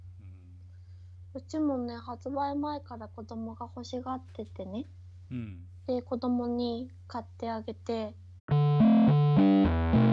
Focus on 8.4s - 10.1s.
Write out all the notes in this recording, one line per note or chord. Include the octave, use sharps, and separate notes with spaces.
D3
A3 C4
D3
G3 D4
E2
B2 A3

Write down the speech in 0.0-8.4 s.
うん、うちもね、発売前から子供が欲しがっててね。うんで、子供に買ってあげて、